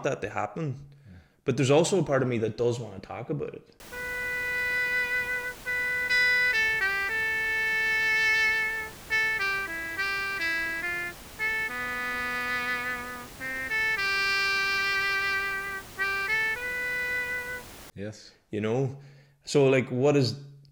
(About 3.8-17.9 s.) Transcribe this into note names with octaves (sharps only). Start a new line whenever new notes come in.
B4
B4
B4
A4
G4
A4
A4
G4
E4
G4
E4
F4
A4
B3
C4
A4
G4
G4
A4
B4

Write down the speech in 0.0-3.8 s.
that to happen. Yeah. But there's also a part of me that does want to talk about it.